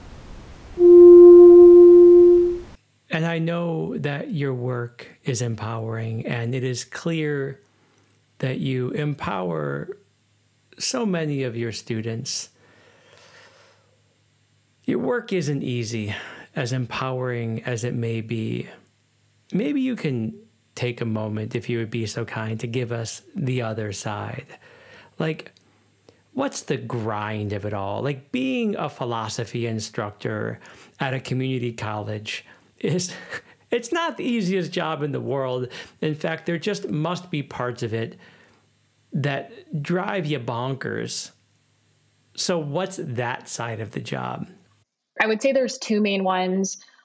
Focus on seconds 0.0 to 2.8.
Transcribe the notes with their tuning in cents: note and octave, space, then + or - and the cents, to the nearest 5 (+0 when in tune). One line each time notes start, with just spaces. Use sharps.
F4 +5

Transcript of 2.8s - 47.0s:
And I know that your work is empowering, and it is clear that you empower so many of your students. Your work isn't easy, as empowering as it may be. Maybe you can take a moment, if you would be so kind, to give us the other side. Like, what's the grind of it all? Like, being a philosophy instructor at a community college is it's not the easiest job in the world. In fact, there just must be parts of it that drive you bonkers. So, what's that side of the job? I would say there's two main ones.